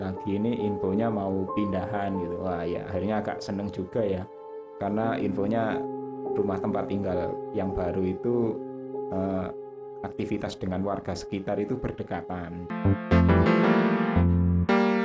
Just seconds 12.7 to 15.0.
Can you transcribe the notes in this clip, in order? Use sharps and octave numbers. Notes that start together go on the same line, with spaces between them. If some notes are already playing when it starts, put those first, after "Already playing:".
Already playing: F3 A3
G2
F2 F3 A3
E3 G3
F3 A3
G3 A#3
F2
G3 A#3